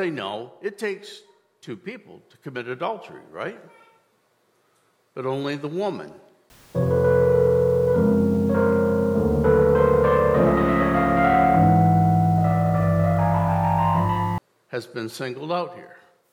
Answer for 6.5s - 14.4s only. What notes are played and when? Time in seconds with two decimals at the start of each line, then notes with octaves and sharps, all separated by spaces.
6.75 F2 C3 F3 B4 C#5
6.90 A4 B4
7.04 A4 B4
7.20 A#4
7.35 A4
7.88 B4
7.94 F#2 C#3 F3 G#3 C4 A#4
8.49 C#5
8.54 A#4 C5
9.14 D#2 D3 F#3 A3
9.44 A4 B4
9.75 A#4 C5
10.04 C5 D5
10.34 C#2 C#3 F3 A3 C#4 D#5
10.46 E5
10.57 D#5
10.69 E5
10.80 C#5 D#5
10.94 D#5 F5
11.17 F5
11.24 E5 F#5
11.55 A1 G#2 E3
12.38 D#5
12.44 D5 E5
12.64 D#5
12.74 G#1 G2 E3 D5 E5
13.00 E5
13.04 D#5 F5
13.19 G#5 A#5
13.34 A5 B5
13.49 G5 A5
13.64 G#5 A#5
13.79 A#5 C6
13.94 A1 G#2 F3 A5 B5
14.09 A5 B5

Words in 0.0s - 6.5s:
I know, it takes two people to commit adultery, right? But only the woman